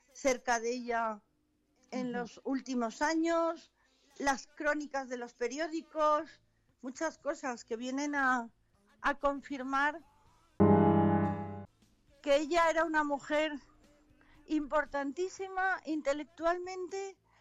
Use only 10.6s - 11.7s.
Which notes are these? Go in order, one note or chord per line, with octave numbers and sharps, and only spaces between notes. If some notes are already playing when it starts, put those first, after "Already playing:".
Already playing: G2 E3 G#3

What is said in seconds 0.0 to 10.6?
cerca de ella en los últimos años, las crónicas de los periódicos, muchas cosas que vienen a, a confirmar